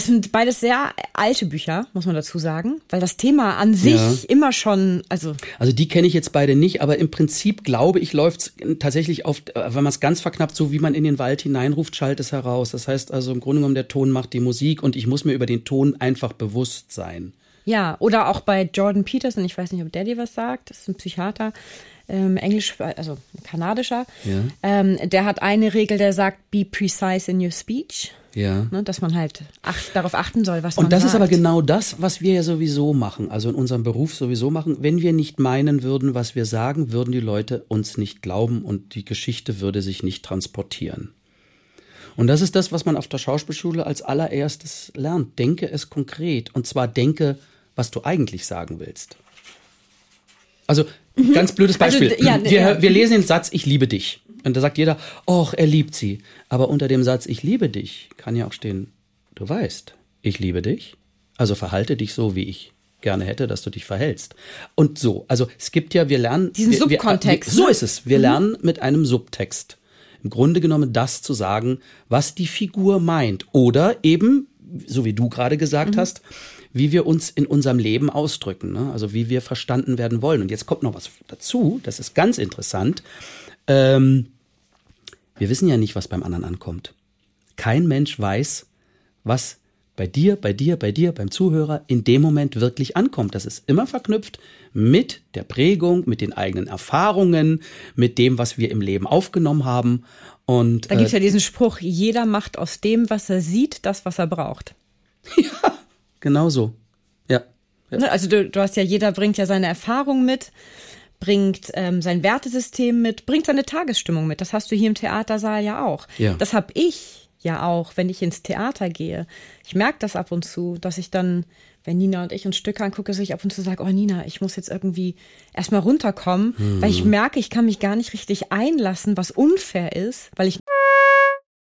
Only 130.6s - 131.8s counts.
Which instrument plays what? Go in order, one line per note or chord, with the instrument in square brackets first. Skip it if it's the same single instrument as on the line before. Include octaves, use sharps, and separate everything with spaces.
[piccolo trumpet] C#5